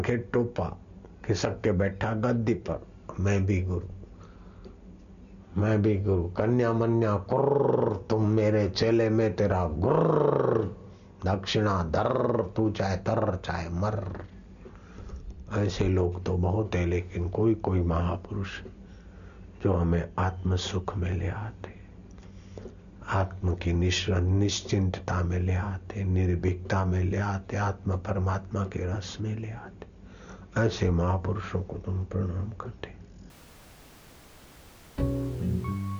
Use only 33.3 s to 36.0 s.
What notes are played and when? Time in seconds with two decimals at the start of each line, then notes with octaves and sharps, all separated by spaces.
34.98 B1 E2 C#4 C#5
35.40 F2 A#2 F#3
35.64 G2 C#6